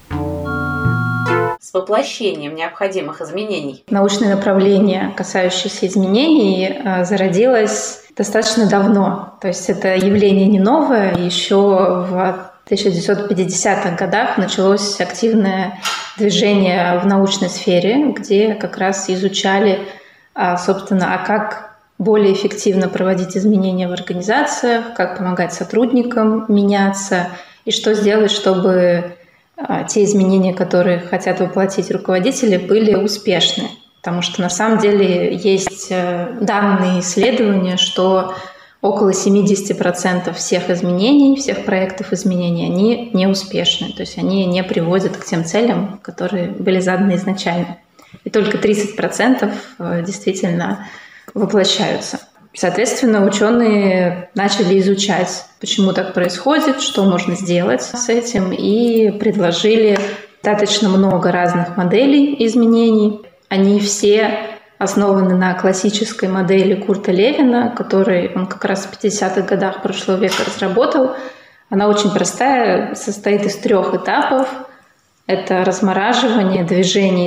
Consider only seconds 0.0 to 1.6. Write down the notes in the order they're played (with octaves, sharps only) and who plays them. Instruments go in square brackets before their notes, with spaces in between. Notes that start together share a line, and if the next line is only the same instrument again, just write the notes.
[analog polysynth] F2 D3 [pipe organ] D#4
[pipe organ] B3 C#6 F6
[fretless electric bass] A#2 E3
[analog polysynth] F4 A4 B4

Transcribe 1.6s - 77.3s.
с воплощением необходимых изменений? Научное направление, касающееся изменений, Э, зародилась достаточно давно. То есть это явление не новое. Еще в 1950-х годах началось активное движение в научной сфере, где как раз изучали, а, собственно, а как более эффективно проводить изменения в организациях, как помогать сотрудникам меняться и что сделать, чтобы а, те изменения, которые хотят воплотить руководители, были успешны. Потому что на самом деле есть э, данные исследования, что около 70% всех изменений, всех проектов изменений, они не успешны. То есть они не приводят к тем целям, которые были заданы изначально. И только 30% э, действительно воплощаются. Соответственно, ученые начали изучать, почему так происходит, что можно сделать с этим, и предложили достаточно много разных моделей изменений. Они все основаны на классической модели Курта Левина, который он как раз в 50-х годах прошлого века разработал. Она очень простая, состоит из трех этапов. Это размораживание, движение